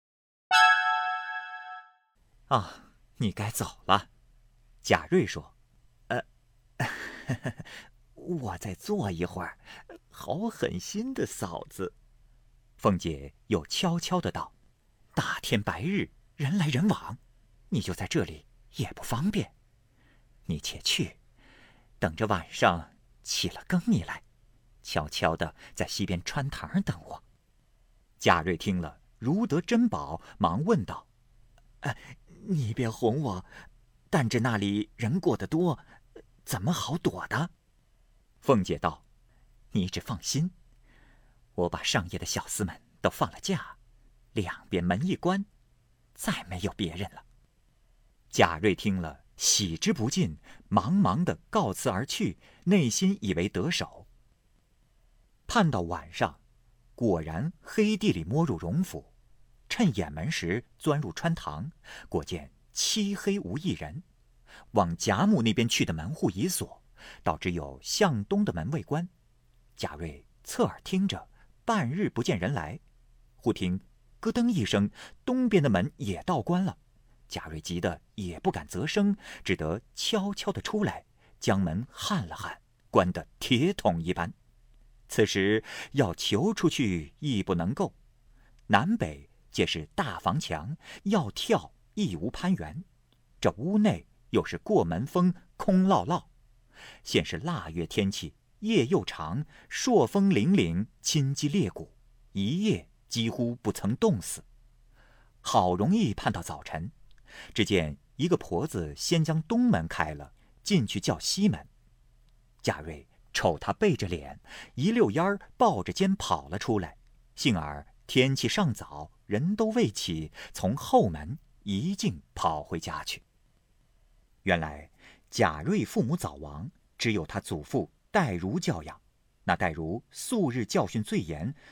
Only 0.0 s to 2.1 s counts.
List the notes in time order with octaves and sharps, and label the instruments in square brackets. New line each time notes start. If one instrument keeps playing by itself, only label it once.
[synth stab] F#5 A5 E6 G6 G#6